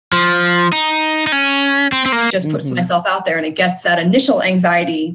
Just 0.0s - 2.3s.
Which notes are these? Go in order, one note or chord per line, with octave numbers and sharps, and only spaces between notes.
F3
D#4
D#4
C#4
C4
C4
A#3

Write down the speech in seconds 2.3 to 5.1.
just puts Mhm. myself out there and it gets that initial anxiety